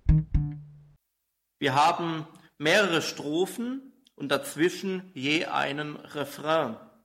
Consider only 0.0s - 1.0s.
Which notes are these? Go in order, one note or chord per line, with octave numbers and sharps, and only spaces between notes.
D#3
D3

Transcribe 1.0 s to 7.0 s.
Wir haben mehrere Strophen und dazwischen je einen Refrain.